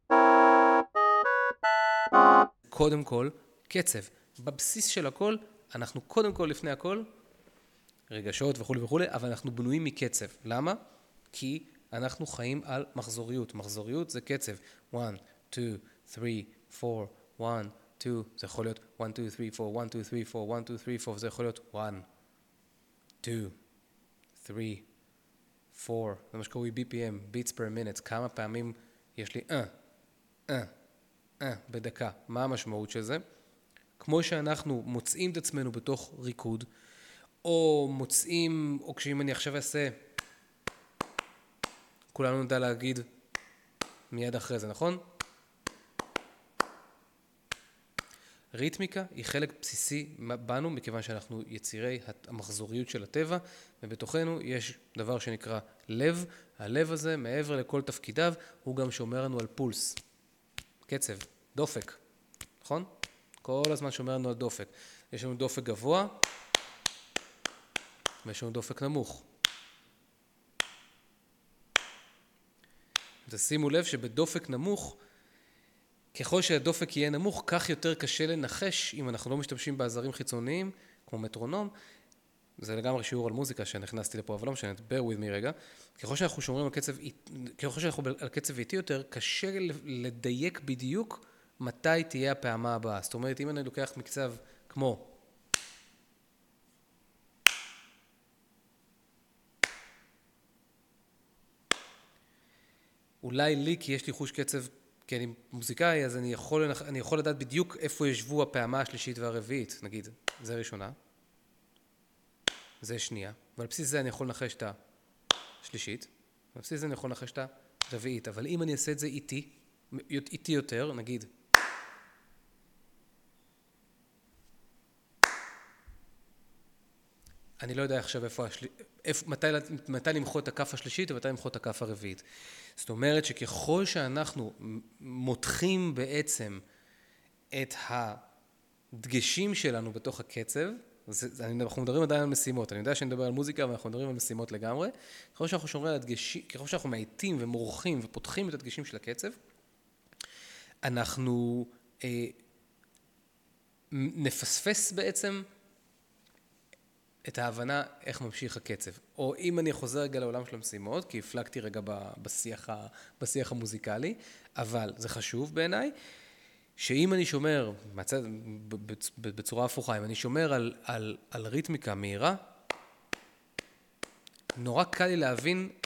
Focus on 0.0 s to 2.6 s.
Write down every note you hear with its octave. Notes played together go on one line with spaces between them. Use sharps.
C4 E4 A#4 C#5
G#4 D#5
B4 C#5
E5 A5 F#6
G#3 C4 C#4 F4 G#4 F#5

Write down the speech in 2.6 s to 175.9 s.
קודם כל קצב. בבסיס של הכל, אנחנו קודם כל, לפני הכל, רגשות וכולי וכולי, אבל אנחנו בנויים מקצב. למה? כי אנחנו חיים על מחזוריות. מחזוריות זה קצב. 1, 2, 3, 4, 1, 2, זה יכול להיות 1, 2, 3, 4, 1, 2, 3, 4, 1, 2, 3, 4, זה יכול להיות 1, 2, 3, 4, זה מה שקוראים BPM, beats per minute, כמה פעמים יש לי אה, אה, אה, בדקה. מה המשמעות של זה? כמו שאנחנו מוצאים את עצמנו בתוך ריקוד, או מוצאים, או כשאם אני עכשיו אעשה, כולנו נדע להגיד מיד אחרי זה, נכון? ריתמיקה היא חלק בסיסי בנו, מכיוון שאנחנו יצירי המחזוריות של הטבע, ובתוכנו יש דבר שנקרא לב. הלב הזה, מעבר לכל תפקידיו, הוא גם שומר לנו על פולס, קצב, דופק, נכון? כל הזמן שומר לנו על דופק. יש לנו דופק גבוה, ויש לנו דופק נמוך. תשימו לב שבדופק נמוך, ככל שהדופק יהיה נמוך, כך יותר קשה לנחש אם אנחנו לא משתמשים בעזרים חיצוניים, כמו מטרונום. זה לגמרי שיעור על מוזיקה שנכנסתי לפה, אבל לא משנה, bear with me רגע. ככל שאנחנו שומרים על קצב, ככל שאנחנו על קצב איטי יותר, קשה לדייק בדיוק מתי תהיה הפעמה הבאה. זאת אומרת, אם אני לוקח מקצב כמו אולי לי, כי יש לי חוש קצב כי אני מוזיקאי, אז אני יכול, אני יכול לדעת בדיוק איפה ישבו הפעמה השלישית והרביעית, נגיד, זה ראשונה, זה שנייה, ועל בסיס זה אני יכול לנחש את השלישית, ועל בסיס זה אני יכול לנחש את הרביעית, אבל אם אני אעשה את זה איטי, איטי יותר, נגיד, אני לא יודע עכשיו איפה, השל... איפה מתי, מתי למחוא את הכף השלישית ומתי למחוא את הכף הרביעית. זאת אומרת שככל שאנחנו מותחים בעצם את הדגשים שלנו בתוך הקצב, זה, זה, אנחנו מדברים עדיין על משימות, אני יודע שאני מדבר על מוזיקה ואנחנו מדברים על משימות לגמרי, ככל שאנחנו שומרים על הדגשים, ככל שאנחנו מאיטים ומורחים ופותחים את הדגשים של הקצב, אנחנו אה, נפספס בעצם את ההבנה איך ממשיך הקצב. או אם אני חוזר רגע לעולם של המשימות, כי הפלגתי רגע בשיח, בשיח המוזיקלי, אבל זה חשוב בעיניי, שאם אני שומר, מצד, בצורה הפוכה, אם אני שומר על, על, על ריתמיקה מהירה, נורא קל לי להבין